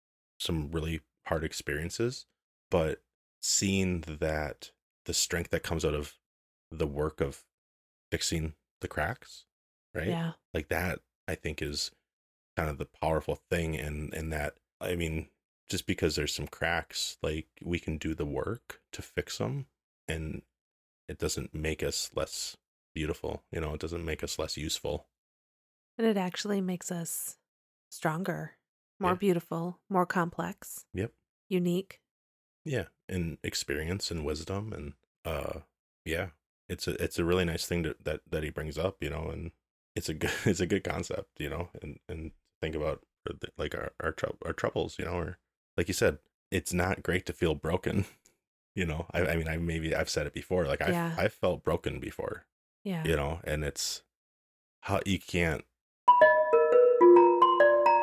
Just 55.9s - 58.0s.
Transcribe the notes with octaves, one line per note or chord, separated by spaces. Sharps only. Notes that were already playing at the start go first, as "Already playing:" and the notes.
B5
D#5
A#4
B4
F4
A#5
C6
D5
A#5